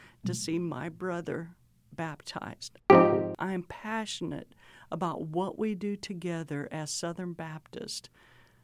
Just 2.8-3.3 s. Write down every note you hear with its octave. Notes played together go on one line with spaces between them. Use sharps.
G#2 F3 C4 D#4 G4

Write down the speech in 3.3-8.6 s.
I am passionate about what we do together as Southern Baptist